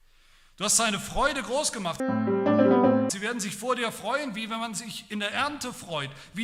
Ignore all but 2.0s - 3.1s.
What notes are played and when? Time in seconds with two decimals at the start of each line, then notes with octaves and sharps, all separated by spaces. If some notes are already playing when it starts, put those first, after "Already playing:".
Already playing: C4
2.08 A2
2.27 G3
2.46 A2 D4
2.59 C4
2.65 G3
2.71 B3
2.83 A2 C4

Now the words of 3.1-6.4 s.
Sie werden sich vor dir freuen, wie wenn man sich in der Ernte freut, wie